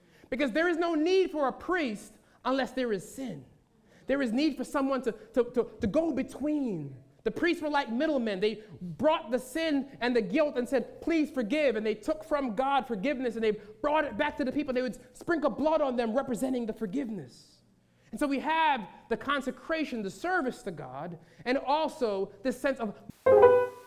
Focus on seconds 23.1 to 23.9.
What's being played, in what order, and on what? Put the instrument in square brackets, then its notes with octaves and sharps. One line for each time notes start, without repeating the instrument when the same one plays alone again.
[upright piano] C5
G#4
G4
B4